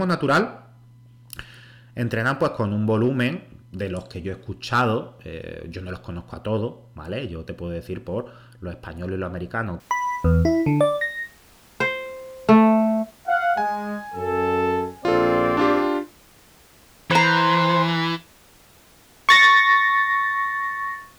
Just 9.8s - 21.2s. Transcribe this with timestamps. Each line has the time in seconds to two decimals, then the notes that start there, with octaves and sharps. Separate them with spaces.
9.91 B5
10.24 E2
10.45 E4
10.66 D3
10.81 D5
11.01 A#6
11.80 C5
12.49 A3
13.27 F5 F#5
13.57 G#3 G#5
14.15 F#2 A4
15.05 A#1 C4 F4 A4 D5
15.57 D4 F4 G4
17.11 E3 B4 C5 A#5
19.29 C#6 A6 A#6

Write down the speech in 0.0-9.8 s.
natural entrenan pues con un volumen de los que yo he escuchado, eh, yo no los conozco a todos, ¿vale? Yo te puedo decir por los españoles y los americanos